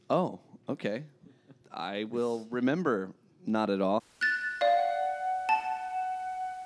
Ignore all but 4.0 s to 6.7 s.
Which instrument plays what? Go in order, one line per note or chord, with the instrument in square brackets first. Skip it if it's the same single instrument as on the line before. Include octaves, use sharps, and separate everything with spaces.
[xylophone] F#6 A6
D5 F5
[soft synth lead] F#5
[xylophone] A5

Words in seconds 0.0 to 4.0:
Oh, okay. I will remember. Not at all.